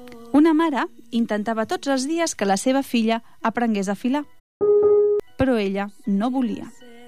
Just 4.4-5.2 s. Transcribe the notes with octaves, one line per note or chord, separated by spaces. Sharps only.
G#4
G#4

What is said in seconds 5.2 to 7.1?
però ella no volia.